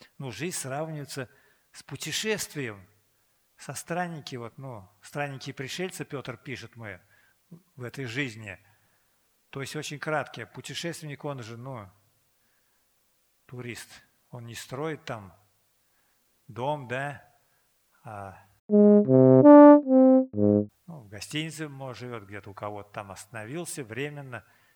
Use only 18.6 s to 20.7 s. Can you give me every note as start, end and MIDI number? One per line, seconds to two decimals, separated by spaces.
18.71 18.99 56
19.08 19.40 48
19.43 19.75 62
19.85 20.19 60
20.36 20.59 44